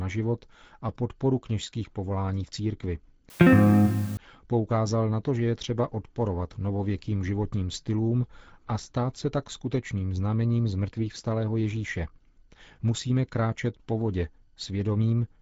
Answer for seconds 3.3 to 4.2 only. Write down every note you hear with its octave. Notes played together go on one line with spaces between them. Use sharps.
F3
C4
G#2